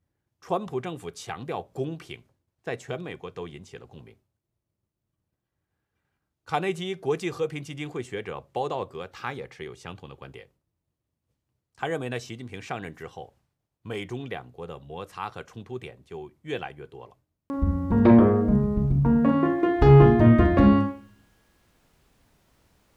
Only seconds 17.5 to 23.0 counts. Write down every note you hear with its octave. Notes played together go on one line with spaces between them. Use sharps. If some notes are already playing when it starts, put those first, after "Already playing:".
Already playing: C#4
F2
G#2 A#3
A#2
G#2
C#3 G#3
D#3
C#3
C#3
D#3 A#3
C#4
F4
F4
C#3 G#4
A#2 F4
A#2 D#4
F2 F4
G#2 C#4